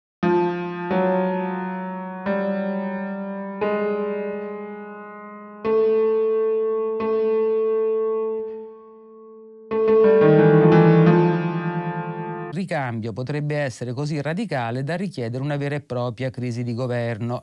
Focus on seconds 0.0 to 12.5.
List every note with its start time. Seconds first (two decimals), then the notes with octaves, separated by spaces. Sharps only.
0.23 F3
0.91 F#3
2.26 G3
3.61 G#3
5.65 A3
7.00 A3
9.71 A3
9.88 A3
10.04 G3
10.21 D#3
10.38 E3
10.61 F3
10.72 E3
11.06 F3